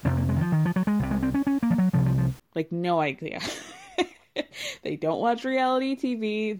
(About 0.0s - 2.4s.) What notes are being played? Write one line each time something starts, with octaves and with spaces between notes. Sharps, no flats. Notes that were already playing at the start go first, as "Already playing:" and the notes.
F2 C3 C4
A#3
G#3
D#3
F3
D#3
F3
F#3
G#3
C2 C3
G#3
C4
C#4
C#4
A#3
F3
F#3
C2 C3 F3
F3
F3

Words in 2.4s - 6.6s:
Like no idea. they don't watch reality TV.